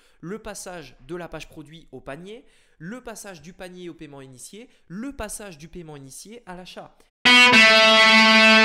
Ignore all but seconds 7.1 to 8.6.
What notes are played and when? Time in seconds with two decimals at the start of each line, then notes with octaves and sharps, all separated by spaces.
7.26 B3
7.53 A3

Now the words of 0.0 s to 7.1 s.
le passage de la page produit au panier, le passage du panier au paiement initié, le passage du paiement initié à l'achat.